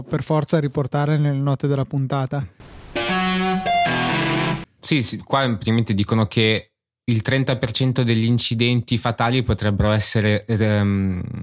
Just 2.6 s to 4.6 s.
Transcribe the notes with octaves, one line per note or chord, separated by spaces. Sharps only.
F4 D5
F#3
F5
E2 B2
C#2 E3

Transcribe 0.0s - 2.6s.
per forza riportare nelle note della puntata.